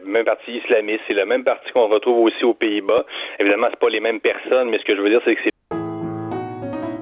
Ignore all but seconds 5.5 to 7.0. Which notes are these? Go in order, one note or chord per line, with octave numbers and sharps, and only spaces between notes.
A2 E3 E4 G#4
A2 E3
B2 D#4 F#4
B2 C#4
D#4
E4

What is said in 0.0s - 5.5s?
même parti islamiste, c'est le même parti qu'on retrouve aussi aux Pays-Bas. Évidemment, c'est pas les mêmes personnes, mais ce que je veux dire, c'est que c'est